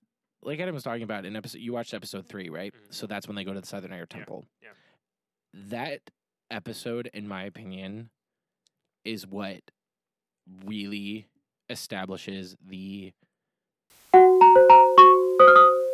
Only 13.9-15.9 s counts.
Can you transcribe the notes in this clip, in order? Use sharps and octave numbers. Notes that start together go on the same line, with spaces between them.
F#4 F#5
A#5
C5
A#5
F#4 C#6
C5 D#6
F6
D#6